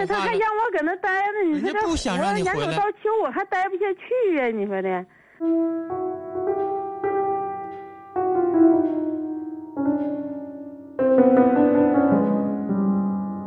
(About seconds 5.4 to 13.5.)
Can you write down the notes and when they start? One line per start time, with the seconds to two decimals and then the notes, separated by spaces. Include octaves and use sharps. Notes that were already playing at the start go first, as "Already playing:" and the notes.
Already playing: E4
5.90 F#4
6.35 F#4
6.47 G4
7.03 G4
8.16 F#4
8.35 F4
8.54 E4
8.73 D#4
9.77 C#4
9.85 D4
10.99 C4
11.18 B3
11.37 B3
11.56 D4
11.75 D4
11.94 C#4
12.12 G#3
12.69 G3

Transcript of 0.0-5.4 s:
你说他还让我搁那待着，你说这不想让你回来。到秋我还待不下去呀，你说的。